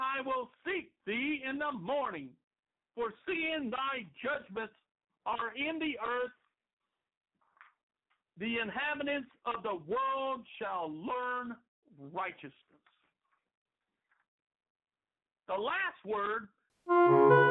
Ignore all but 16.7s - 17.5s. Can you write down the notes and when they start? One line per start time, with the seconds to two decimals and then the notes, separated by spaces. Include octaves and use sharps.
16.89 F4
17.08 C#3
17.30 B4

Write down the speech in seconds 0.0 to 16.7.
I will seek thee in the morning. For seeing thy judgments are in the earth, the inhabitants of the world shall learn righteousness. The last word,